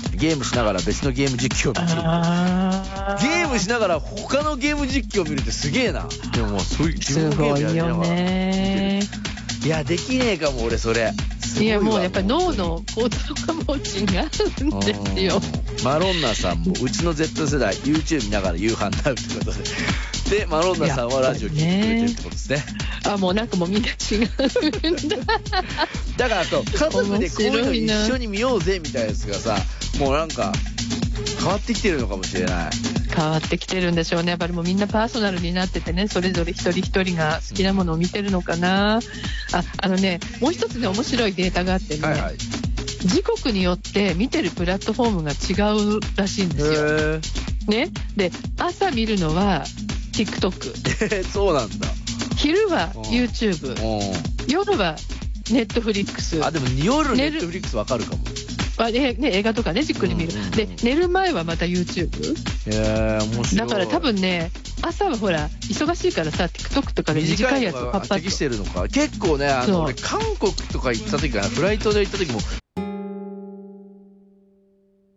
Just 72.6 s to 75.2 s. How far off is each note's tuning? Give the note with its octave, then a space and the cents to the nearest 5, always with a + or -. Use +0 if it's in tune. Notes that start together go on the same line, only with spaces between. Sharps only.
G3 +0 F4 +10 G#4 -20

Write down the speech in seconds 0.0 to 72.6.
ゲームしながら別のゲーム実況を見てる。ゲームしながら他のゲーム実況を見るってすげえな。でももうそういう自す分のゲーごいよムやりながらねいや、できねえかも俺それ。すごわいやもうやっぱり脳の構造がもう違うんですよ。うんマロンナさんもうちの Z 世代 YouTube 見ながら夕飯になるってこと ででマロンナさんはラジオ聞いてくれてるってことですねあもうなんかもうみんな違うんだ。だからそう家族でこういうの一緒に見ようぜみたいなやつがさもうなんか変わってきてるのかもしれない。変わってきてるんでしょうね。やっぱりもうみんなパーソナルになっててね、それぞれ一人一人が好きなものを見てるのかな。あ、あのね、もう一つね、面白いデータがあってね、はいはい。時刻によって見てるプラットフォームが違うらしいんですよ。へね。で、朝見るのは TikTok、えそうなんだ。昼はうん。YouTube、う夜は Netflix んあでも夜ネ寝る。ットフリックスわかるかもあえね、映画とかね、じっくり見る。うんうんうんで、寝る前はまた YouTube。へえ面白いだから多分ね、朝はほら、忙しいからさ、TikTok とかで短いやつをパッパッ適してるのか結構ねあの俺韓国とか行った時かなフライトで行った時も